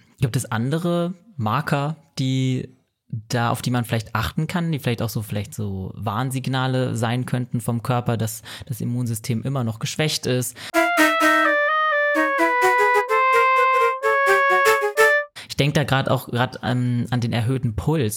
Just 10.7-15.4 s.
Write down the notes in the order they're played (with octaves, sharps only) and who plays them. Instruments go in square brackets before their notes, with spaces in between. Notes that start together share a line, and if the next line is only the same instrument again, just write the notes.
[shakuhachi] E4 [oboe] F5
[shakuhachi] D#4 [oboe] E5
[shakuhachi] D#4 [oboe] E5
[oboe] D5
D#5
D5
[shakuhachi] D#4 [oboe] C#5
[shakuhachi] E4 [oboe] B4
[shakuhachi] F#4
G#4
G#4
[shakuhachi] A4 [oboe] C5
[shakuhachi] A#4
B4
B4
A#4
[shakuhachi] A4 [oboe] C#5
[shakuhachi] G4
F#4
A4
G#4
[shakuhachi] A4 [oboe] D5